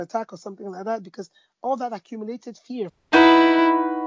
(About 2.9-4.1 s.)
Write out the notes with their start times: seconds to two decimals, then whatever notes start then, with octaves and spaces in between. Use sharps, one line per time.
3.13 D#4 E4 F#4 B4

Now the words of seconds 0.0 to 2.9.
attack or something like that because all that accumulated fear